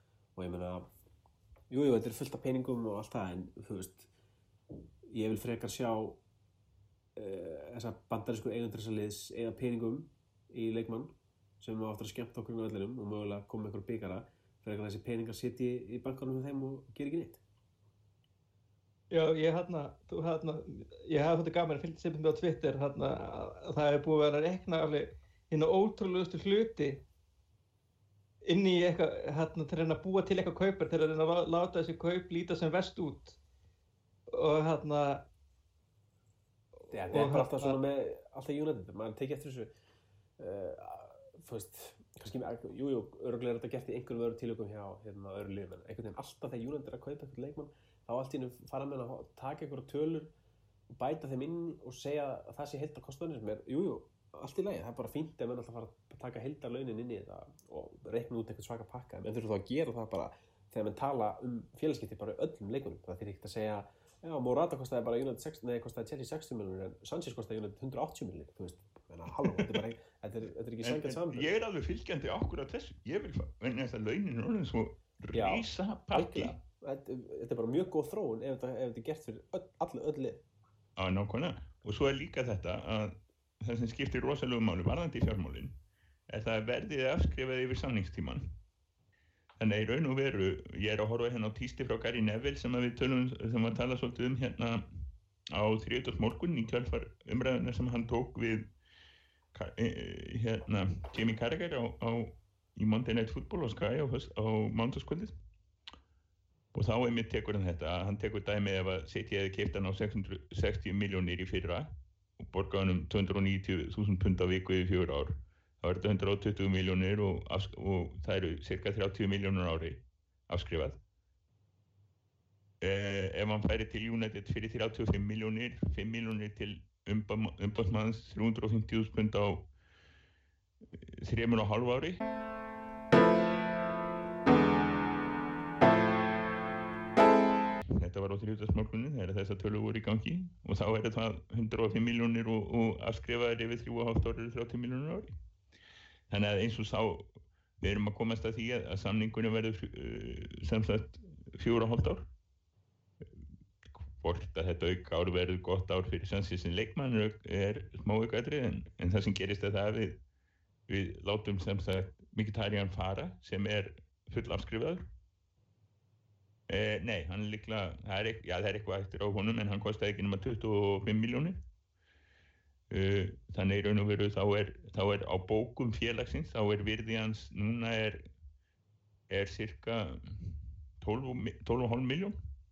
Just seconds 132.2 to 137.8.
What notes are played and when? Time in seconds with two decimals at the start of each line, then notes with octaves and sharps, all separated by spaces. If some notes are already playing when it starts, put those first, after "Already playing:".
Already playing: A3 C4
133.12 F3 A3 E4 B4
134.46 E2 D3 G#3 B3
135.81 A2 F3 A3 E4 A4
137.17 G#3 C4 E4 A4